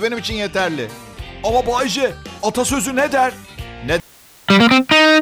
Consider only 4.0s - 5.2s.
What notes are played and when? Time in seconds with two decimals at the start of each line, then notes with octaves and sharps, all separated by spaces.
4.50 G3
4.60 A#3
4.71 C4
4.91 D#4